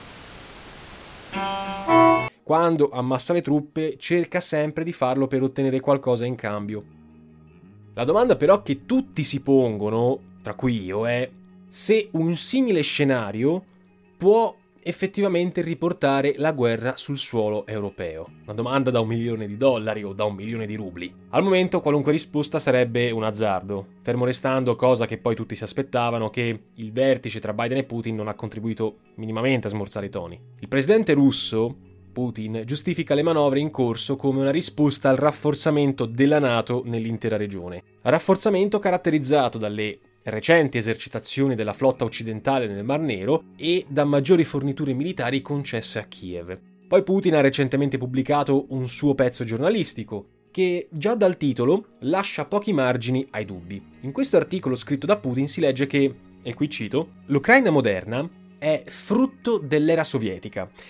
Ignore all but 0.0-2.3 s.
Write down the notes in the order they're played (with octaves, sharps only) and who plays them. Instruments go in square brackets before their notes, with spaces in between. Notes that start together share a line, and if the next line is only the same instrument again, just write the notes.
[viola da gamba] G3
[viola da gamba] B2 A4 [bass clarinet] E4 [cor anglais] F#4